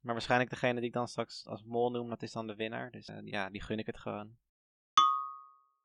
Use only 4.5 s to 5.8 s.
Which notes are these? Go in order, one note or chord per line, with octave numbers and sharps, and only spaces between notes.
C#6 D#6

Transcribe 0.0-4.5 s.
Maar waarschijnlijk degene die ik dan straks als mol noem, dat is dan de winnaar. Dus eh, ja, die gun ik het gewoon.